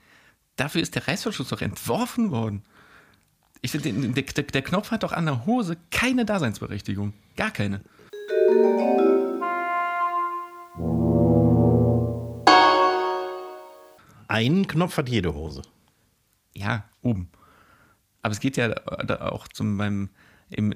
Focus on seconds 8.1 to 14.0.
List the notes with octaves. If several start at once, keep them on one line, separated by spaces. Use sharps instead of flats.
G#4
F#4 G4 A4 A#4 D#5
A#3 G4 A4
G#3 A#3 D5 G5
C4 G4 C#5 D#5 F#5
E4 F4 G4
F4
E2 A#2
D#4 F#4 A#4 C#5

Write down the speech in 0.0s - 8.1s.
Dafür ist der Reißverschluss doch entworfen worden. Ich finde, der, der, der Knopf hat doch an der Hose keine Daseinsberechtigung. Gar keine.